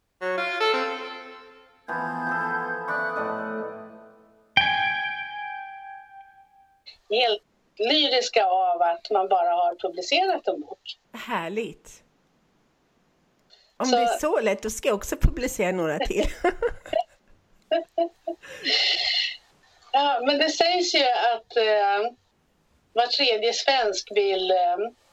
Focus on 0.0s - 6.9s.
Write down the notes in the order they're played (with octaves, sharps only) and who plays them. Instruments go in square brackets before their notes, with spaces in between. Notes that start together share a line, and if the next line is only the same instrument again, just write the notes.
[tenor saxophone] F#3
F4
A4
C4
[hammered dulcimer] E3 F3 B3 [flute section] G6 G#6
[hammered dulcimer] F3 B3 A4
[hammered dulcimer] D5 B5 C#6 [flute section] E5 D#6 F#6
[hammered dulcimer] A2 D5 D#5 [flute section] A4
[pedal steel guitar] G5 G#5